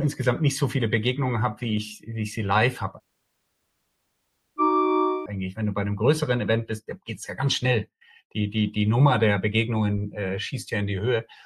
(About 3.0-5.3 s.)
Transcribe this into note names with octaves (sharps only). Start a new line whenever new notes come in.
D#4 F#4 D6